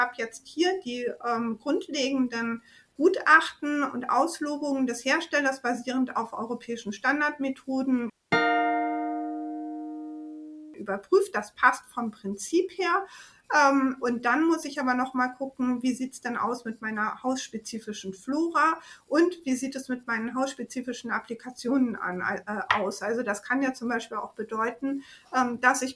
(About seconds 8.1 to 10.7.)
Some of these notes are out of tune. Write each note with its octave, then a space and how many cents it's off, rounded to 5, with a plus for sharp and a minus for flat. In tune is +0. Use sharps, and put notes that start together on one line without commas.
D#4 -25 A#4 +0 F5 +15